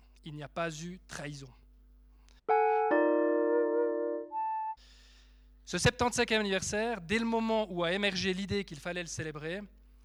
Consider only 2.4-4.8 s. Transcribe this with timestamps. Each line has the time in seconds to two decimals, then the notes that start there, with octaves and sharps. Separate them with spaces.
2.49 A4 F#5 G#5
2.91 D#4 F4 A#4 D5
4.32 A5